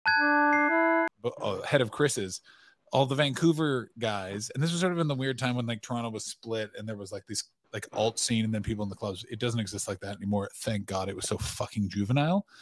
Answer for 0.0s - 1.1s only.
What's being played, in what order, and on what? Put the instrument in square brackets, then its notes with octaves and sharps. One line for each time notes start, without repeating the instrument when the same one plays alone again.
[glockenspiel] A5 F#6 G#6
[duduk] D4
[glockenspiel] C7
[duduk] E4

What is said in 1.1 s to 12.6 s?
uh, ahead of Chris's, all the Vancouver guys, and this was sort of in the weird time when like Toronto was split and there was like this like alt scene and then people in the clubs. It doesn't exist like that anymore. Thank God it was so fucking juvenile.